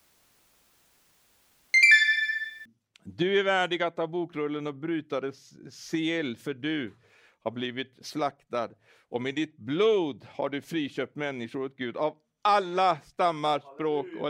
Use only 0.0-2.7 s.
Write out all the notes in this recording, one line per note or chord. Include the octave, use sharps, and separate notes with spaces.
C7
D7
A6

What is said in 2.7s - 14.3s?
Du är värdig att ta bokrullen och bryta dess sel, för du har blivit slaktad och med ditt blod har du friköpt människor åt Gud av alla stammar, språk och